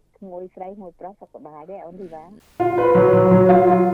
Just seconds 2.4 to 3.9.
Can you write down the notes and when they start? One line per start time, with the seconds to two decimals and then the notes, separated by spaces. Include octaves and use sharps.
2.60 F4
2.78 B4
2.95 F#3
3.13 F#3
3.31 F#3
3.49 F4
3.67 F4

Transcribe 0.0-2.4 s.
ក្មួយស្រីមួយប្រុសសុខសប្បាយទេអូនធីវ៉ា